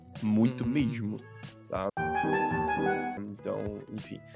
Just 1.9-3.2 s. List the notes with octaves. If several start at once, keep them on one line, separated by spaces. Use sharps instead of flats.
D#2 G5
G#5
D#3 G3 B3
A5
D#2 A5
G#5
D#3 G3 B3
F#5